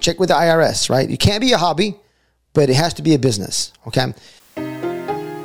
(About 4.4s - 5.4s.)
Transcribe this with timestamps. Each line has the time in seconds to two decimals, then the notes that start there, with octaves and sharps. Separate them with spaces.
4.57 C3 D#4
4.83 F3 F4
5.08 D#3 G#4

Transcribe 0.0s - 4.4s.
Check with the IRS, right? You can't be a hobby but it has to be a business. Okay.